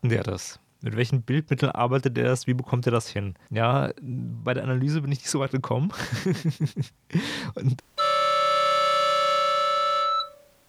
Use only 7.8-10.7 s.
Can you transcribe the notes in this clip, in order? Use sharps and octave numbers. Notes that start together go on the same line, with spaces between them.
C#5 D5 E6